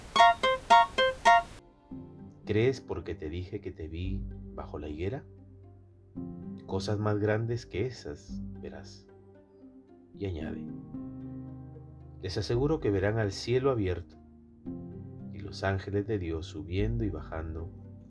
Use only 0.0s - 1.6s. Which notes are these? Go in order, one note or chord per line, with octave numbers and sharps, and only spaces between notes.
F5 A#5 C#6
C5
F5 A#5 C#6
C5
F5 A#5 C#6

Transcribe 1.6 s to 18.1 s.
¿crees porque te dije que te vi bajo la higuera? Cosas más grandes que esas verás. Y añade, les aseguro que verán al cielo abierto los ángeles de Dios subiendo y bajando